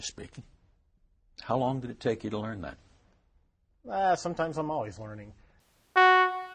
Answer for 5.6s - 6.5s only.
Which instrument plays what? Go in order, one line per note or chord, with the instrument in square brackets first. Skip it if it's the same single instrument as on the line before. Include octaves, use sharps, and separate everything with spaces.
[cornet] F#4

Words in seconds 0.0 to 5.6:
speaking. How long did it take you to learn that? Uh, sometimes I'm always learning.